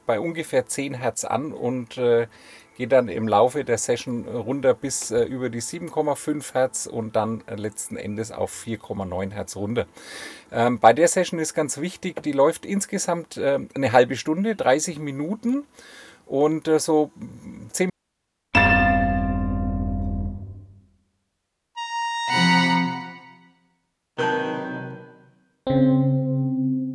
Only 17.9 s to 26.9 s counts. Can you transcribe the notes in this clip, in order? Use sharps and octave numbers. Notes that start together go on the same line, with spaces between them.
E1 G2 B3 C4 F5 A6 E7
A#5
C3 F3 F#5 B5
C3 D#3 F#3 A#4 B4 A5 G6
C#3 C4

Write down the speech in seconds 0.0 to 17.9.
bei ungefähr 10 Hertz an und äh, geht dann im Laufe der Session runter bis äh, über die 7,5 Hertz und dann äh, letzten Endes auf 4,9 Hertz runter. Ähm, bei der Session ist ganz wichtig, die läuft insgesamt eine halbe Stunde, 30 Minuten. Und äh, so zehn